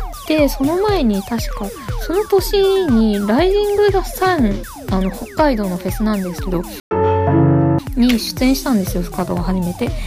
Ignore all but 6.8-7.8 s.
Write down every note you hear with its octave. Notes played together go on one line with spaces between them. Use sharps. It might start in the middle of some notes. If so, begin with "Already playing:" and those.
F#2 A4
C#3 E3